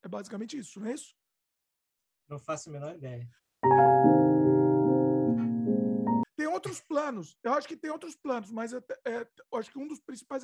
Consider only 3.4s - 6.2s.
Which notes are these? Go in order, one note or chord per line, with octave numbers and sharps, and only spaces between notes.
C3 A#5
G#5
F5
G#5
D#3 C4
C3
D#3 C4
A#2
G#3 C4
A#2 A#5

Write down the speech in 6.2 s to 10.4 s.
Tem outros planos. Eu acho que tem outros planos, mas é, é, acho que um dos principais.